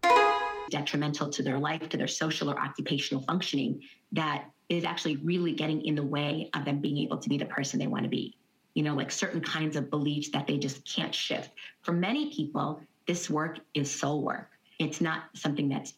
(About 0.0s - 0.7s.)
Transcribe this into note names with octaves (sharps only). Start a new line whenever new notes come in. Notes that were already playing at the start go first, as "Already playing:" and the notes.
F4
B4
G#4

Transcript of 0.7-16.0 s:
detrimental to their life, to their social or occupational functioning, that is actually really getting in the way of them being able to be the person they want to be. You know, like certain kinds of beliefs that they just can't shift. For many people, this work is soul work. It's not something that's